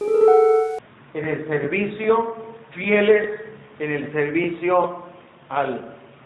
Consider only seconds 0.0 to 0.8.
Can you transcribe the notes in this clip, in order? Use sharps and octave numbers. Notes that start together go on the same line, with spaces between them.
G#4
A4
A#4
A4
F#5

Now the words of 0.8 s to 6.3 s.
en el servicio, fieles en el servicio al